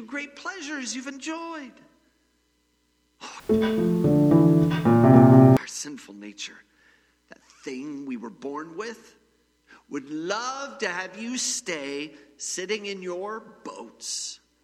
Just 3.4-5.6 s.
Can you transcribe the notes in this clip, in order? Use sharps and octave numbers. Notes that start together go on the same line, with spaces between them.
A3
F3
D3
E3
A#2
C3
A#2
C3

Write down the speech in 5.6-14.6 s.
our sinful nature, that thing we were born with, would love to have you stay sitting in your boats